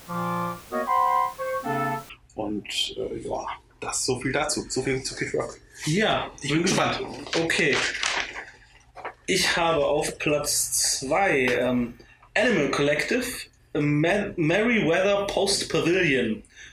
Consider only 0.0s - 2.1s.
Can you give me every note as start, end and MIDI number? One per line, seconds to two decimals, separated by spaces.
0.09 0.51 46
0.09 0.51 53
0.09 0.51 65
0.09 0.51 86
0.72 0.81 58
0.72 0.81 59
0.72 0.81 66
0.72 0.81 70
0.72 0.81 73
0.72 0.81 75
0.87 1.27 72
0.87 1.27 78
0.87 1.27 79
0.87 1.27 83
0.87 1.27 84
1.39 1.55 72
1.39 1.55 85
1.64 1.94 49
1.64 1.94 58
1.64 1.94 60
1.64 1.94 62
1.64 1.94 69